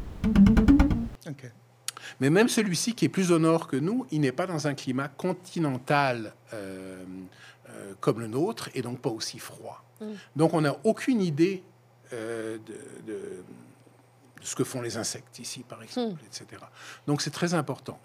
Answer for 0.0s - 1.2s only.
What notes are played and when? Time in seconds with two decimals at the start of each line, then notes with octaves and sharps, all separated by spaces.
0.24 A3
0.35 G3
0.46 A3
0.57 A3
0.68 C#4
0.79 C#4
0.90 A#3